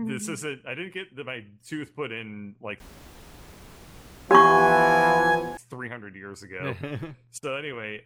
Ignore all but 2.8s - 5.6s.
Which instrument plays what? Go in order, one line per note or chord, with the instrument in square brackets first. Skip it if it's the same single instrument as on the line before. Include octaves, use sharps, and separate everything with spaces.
[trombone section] E3 F3 [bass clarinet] B3 [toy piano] G4 C#6 [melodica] G#5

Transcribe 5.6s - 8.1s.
300 years ago. so anyway,